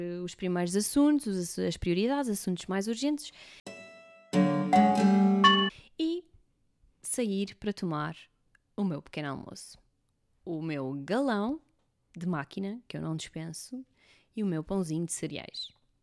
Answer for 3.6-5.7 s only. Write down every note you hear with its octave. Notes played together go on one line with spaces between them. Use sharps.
E5
D3 F#3 A#3
G#3 C#4 F#5
G3 A3 G#5
C#6 A6 F#7